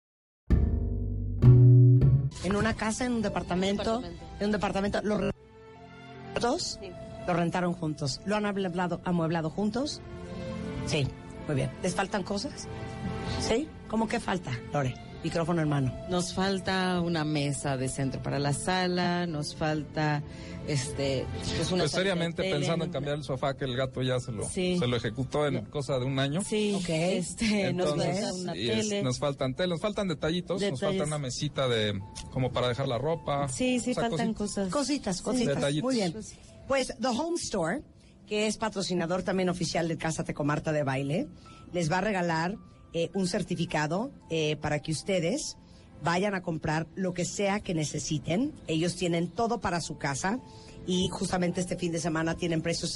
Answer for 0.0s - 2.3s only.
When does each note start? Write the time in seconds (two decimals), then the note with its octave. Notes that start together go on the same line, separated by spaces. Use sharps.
0.50 G1 D#2
1.42 B2 C#4
2.01 C#3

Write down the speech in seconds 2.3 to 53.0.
¿En una casa, en un departamento? En un departamento. ¿Los dos? Lo rentaron juntos. ¿Lo han amueblado, amueblado juntos? Sí, muy bien. ¿Les faltan cosas? ¿Sí? ¿Cómo que falta, Lore? Micrófono en mano. Nos falta una mesa de centro para la sala, nos falta este pues una Pues seriamente tele, pensando en cambiar el sofá que el gato ya se lo, Sí. se lo ejecutó en cosa de un año. Sí, este, nos Entonces, una es- nos faltan tele, nos faltan detallitos, nos falta una mesita de como para dejar la ropa. Sí, sí, O sea, faltan cositas. cosas. Cositas, cositas. Detallitos. Muy bien. Pues The Home Store, que es patrocinador también oficial de Cásate con Marta de Baile, les va a regalar eh, un certificado eh, para que ustedes vayan a comprar lo que sea que necesiten. Ellos tienen todo para su casa. Y justamente este fin de semana tienen precios